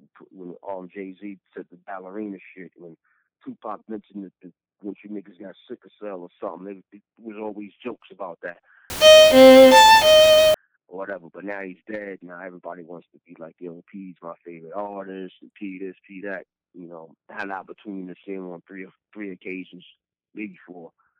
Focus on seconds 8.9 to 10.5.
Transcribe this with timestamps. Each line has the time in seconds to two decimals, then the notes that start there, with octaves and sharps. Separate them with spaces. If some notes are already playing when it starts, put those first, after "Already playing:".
9.02 D#5
9.34 C4
9.74 A5
10.04 D#5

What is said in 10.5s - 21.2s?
or whatever. But now he's dead. Now everybody wants to be like, yo, P's my favorite artist, and P this, P that. You know, had an opportunity to see him on three or three occasions, maybe four,